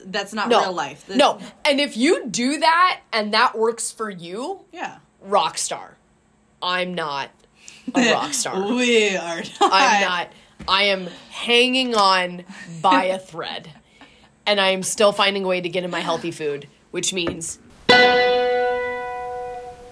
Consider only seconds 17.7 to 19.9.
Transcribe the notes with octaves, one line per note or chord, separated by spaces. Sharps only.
B4 F#5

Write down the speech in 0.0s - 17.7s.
That's not no, real life. No. And if you do that and that works for you, Yeah. rock star. I'm not a rock star. We are not. I'm not. I am hanging on by a thread. And I am still finding a way to get in my healthy food, which means